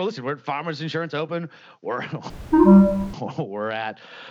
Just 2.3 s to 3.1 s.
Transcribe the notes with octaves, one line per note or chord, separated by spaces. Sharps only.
D#4
F4
G3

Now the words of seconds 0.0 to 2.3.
Well, listen, we're at Farmers Insurance Open. We're